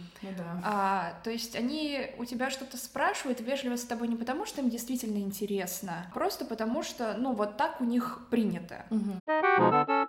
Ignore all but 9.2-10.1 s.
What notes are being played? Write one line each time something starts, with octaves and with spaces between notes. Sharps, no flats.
D#4 D#5
F#4 G4 F#5 G5
B2 F3 G#3 D#4
D3 B3 A4 E6
C#4 A4 E6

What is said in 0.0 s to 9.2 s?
ну да. А, то есть они у тебя что-то спрашивают вежливо с тобой не потому, что им действительно интересно, просто потому что, ну вот так у них принято, угу.